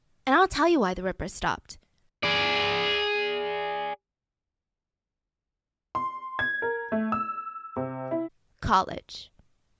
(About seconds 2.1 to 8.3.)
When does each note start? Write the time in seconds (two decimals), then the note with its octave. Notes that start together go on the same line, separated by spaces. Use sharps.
2.23 G#4 D5
5.95 C6
6.39 G#6
6.62 A#4
6.92 A3
7.12 E6
7.76 C3
8.11 E4